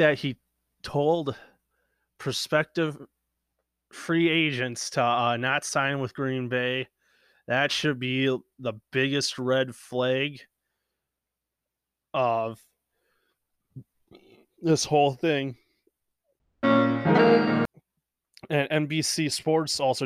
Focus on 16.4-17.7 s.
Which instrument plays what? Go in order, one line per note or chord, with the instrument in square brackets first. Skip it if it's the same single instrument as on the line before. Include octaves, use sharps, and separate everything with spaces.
[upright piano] A#2 [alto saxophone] C#4
[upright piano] F3 G#3 D#4 A#4
[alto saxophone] B3
A#3
[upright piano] A#2 [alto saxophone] D#3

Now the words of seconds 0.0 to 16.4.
that he told prospective free agents to uh, not sign with Green Bay, that should be the biggest red flag of this whole thing